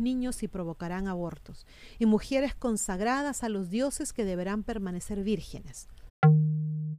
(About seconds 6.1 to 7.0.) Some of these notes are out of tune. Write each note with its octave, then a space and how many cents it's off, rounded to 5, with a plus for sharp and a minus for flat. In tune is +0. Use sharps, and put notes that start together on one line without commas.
D#3 -20